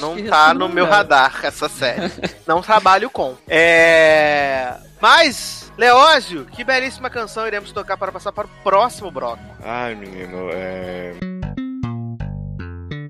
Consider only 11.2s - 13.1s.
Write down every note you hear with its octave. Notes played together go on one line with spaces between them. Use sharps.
F#3
G1
C4
A#2
G1
F2
D3